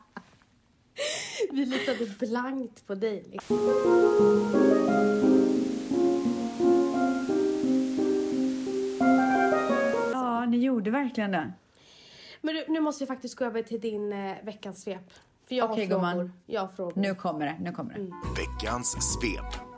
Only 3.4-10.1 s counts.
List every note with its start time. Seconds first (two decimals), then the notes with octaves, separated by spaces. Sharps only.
3.50 A#3 G#4
3.67 C5
3.85 F4 A#4
4.02 G#4
4.19 G#3 A#4
4.37 A#4
4.54 C4 D#4 G4 C#5
4.71 D#5
4.88 G#3 F5
5.22 C4 D#4 G4
5.56 A#3
5.91 C#4 F4
6.25 A#3
6.60 C#4 F4
6.94 C4 F5
7.29 D#4 G4
7.63 C4
7.98 D#4 G4
8.32 C4
8.66 G4
9.01 C4 F5
9.18 G5
9.30 G5
9.35 G4 F5
9.52 D#5
9.69 A#3 C#5
9.93 A#4